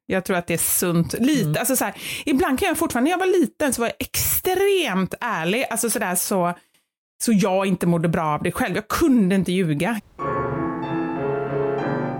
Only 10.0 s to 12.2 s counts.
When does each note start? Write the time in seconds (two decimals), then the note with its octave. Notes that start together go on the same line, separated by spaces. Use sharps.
10.18 E1 D2 C#3 F3 C#6
10.50 F1 F2 E3
10.82 F1 F2 E3 A5
11.15 C#2 C#3 F3 A3
11.46 C#2 C#3 F3 A3
11.78 E1 E2 D3 F3 G5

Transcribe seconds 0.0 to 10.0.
Jag tror att det är sunt. Lite, Mm. alltså så här, ibland kan jag fortfarande, när jag var liten så var jag extremt ärlig, alltså sådär så, så jag inte mådde bra av det själv. Jag kunde inte ljuga.